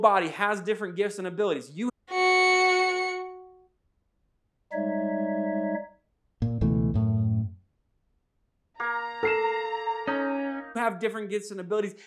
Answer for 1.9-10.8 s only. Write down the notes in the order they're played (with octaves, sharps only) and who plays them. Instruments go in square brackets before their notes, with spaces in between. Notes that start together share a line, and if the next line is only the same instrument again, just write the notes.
[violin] F#4 C#7
[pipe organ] G3 G#3 D#4 C#5 E5
[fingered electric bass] A#2
C#2 B2 E3 A3
F#2 A2
[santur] A#3 [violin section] A#5
[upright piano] A4 C7 E7 [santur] A#4
[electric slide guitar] C#4 [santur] D#4